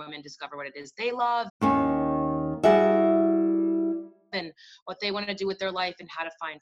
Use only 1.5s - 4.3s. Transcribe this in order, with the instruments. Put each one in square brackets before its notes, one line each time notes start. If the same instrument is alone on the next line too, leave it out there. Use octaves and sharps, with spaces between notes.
[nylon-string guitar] D#2 D#3 C#4
G3 E4 F#4 G#4 E5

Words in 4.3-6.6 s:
and what they want to do with their life and how to find